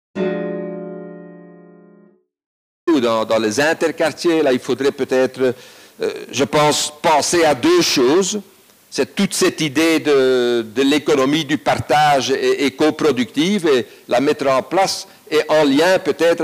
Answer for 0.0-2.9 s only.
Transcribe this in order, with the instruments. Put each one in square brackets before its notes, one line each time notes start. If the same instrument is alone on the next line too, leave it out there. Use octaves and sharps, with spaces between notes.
[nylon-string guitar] F3 G#3 D4 F4 F#4 G#4